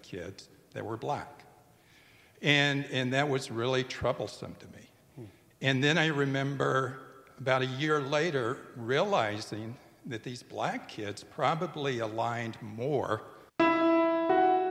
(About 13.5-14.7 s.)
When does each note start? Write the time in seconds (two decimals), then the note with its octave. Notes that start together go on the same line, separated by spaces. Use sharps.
13.60 E4
14.29 F#4